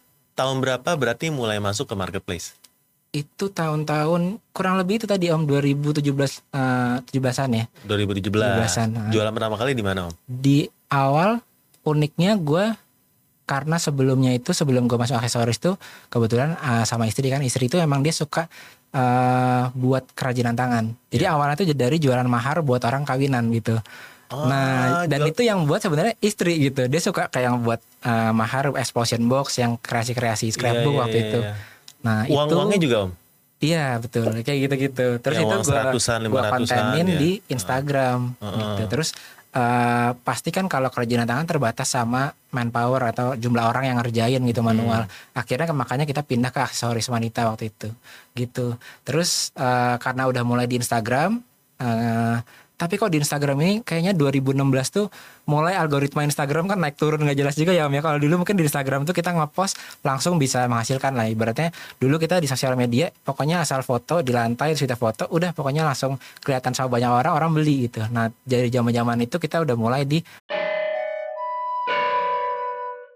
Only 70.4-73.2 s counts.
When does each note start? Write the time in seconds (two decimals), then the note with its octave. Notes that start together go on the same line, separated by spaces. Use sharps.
70.50 D5 D#5 G#5
70.94 F#5
71.36 B5
71.87 B4 C#5 D5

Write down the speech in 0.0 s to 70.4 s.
Tahun berapa berarti mulai masuk ke marketplace? Itu tahun-tahun kurang lebih itu tadi om 2017 eh, 17-an ya 2017. 17-an, ah. Jualan pertama kali di mana, Om? di awal uniknya gue karena sebelumnya itu sebelum gue masuk aksesoris tuh kebetulan eh, sama istri kan istri itu emang dia suka eh, buat kerajinan tangan jadi awalnya tuh dari jualan mahar buat orang kawinan gitu Ah, nah dan jual- itu yang buat sebenarnya istri gitu dia suka kayak yang buat eh, mahar explosion box yang kreasi-kreasi scrapbook Iya, iya, waktu iya, itu iya. Nah Uang itu uangnya juga, Om. Iya betul kayak gitu-gitu. Terus Yang itu uang gua kontenin ya. di Instagram Heeh. gitu. Terus eh, pastikan kalau kerajinan tangan terbatas sama manpower atau jumlah orang yang ngerjain gitu manual. Akhirnya makanya kita pindah ke aksesoris wanita waktu itu. Gitu. Terus eh, karena udah mulai di Instagram eh, tapi kok di Instagram ini kayaknya 2016 tuh mulai algoritma Instagram kan naik turun nggak jelas juga ya Om ya. Kalau dulu mungkin di Instagram tuh kita ngepost langsung bisa menghasilkan lah ibaratnya dulu kita di sosial media pokoknya asal foto di lantai kita foto udah pokoknya langsung kelihatan sama banyak orang orang beli gitu. Nah dari zaman-zaman itu kita udah mulai di